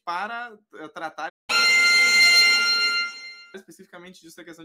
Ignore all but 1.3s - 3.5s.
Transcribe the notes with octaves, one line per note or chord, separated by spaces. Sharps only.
F6 C7